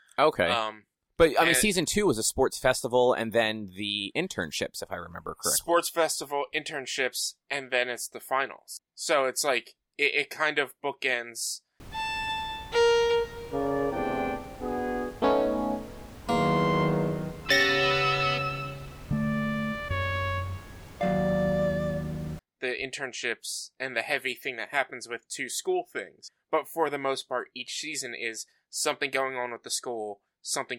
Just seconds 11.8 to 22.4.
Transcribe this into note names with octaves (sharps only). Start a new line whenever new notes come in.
A5
A#4
C#3 A#4 D5
E2 A2 C3 C4 D4 G5
B3 D4 F#4 G#4
A3 B3 C#4 D#4
E2 D#3 F#3 A#3 C6
C#3 G4 B4 C#5 F#5 E6 A6 A#6
D3 A3 D5
F#2 C#5
D#2 F#3 D5 F5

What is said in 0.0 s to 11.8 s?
Okay. Um, but I mean, season two was a sports festival and then the internships, if I remember correctly. sports festival, internships, and then it's the finals. So it's like it, it kind of bookends